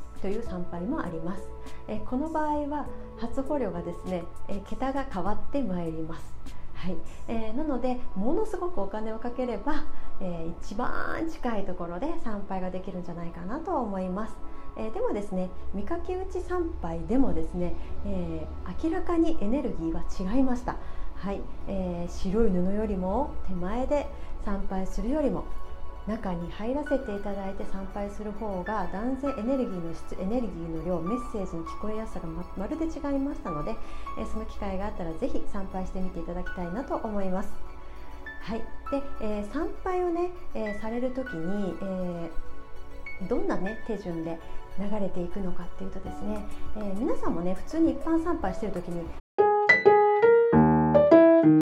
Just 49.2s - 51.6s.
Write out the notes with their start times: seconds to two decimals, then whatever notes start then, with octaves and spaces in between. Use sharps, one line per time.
49.38 G#4
49.69 B6
49.86 G#4
50.22 A#4
50.53 D#2
50.95 D5
51.11 E4
51.43 D#3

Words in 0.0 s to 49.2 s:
という参拝もあります、え、この場合は初歩料がですね、え桁が変わってまいります。はい。えー、なのでものすごくお金をかければ、えー、一番近いところで参拝ができるんじゃないかなと思います、えー、でもですね見かけ打ち参拝でもですね、え明らかにエネルギーは違いました。はい、えー白い布よりも手前で参拝するよりも中に入らせていただいて参拝する方が断然エネルギーの質エネルギーの量メッセージの聞こえやすさがままるで違いましたので、えその機会があったら是非参拝してみていただきたいなと思います。はいでえー、参拝をね、えー、される時に、えー、どんな、ね、手順で流れていくのかっていうとですね、えー、皆さんもね普通に一般参拝してる時に